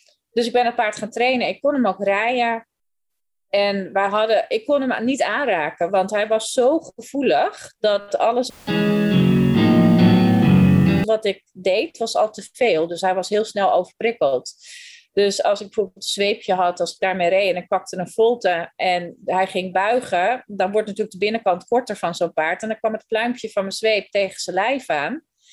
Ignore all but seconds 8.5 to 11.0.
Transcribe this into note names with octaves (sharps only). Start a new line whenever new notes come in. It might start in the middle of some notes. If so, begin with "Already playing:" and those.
E3 G#3 C#4
D#2 C#3 F#3
A2 F3 A#3 D#4
A2 F#3 B3
F#2 C#3 E3
E3 G3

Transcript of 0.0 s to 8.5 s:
Dus ik ben het paard gaan trainen. Ik kon hem ook rijden. En wij hadden, ik kon hem niet aanraken, want hij was zo gevoelig dat alles